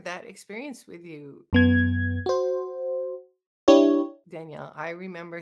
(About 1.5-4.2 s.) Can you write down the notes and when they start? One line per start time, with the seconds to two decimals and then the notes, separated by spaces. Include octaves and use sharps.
1.53 F#2 B3 G#6
2.26 F#4 C5
3.68 D4 E4 G4 C#5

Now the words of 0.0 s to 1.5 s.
that experience with you,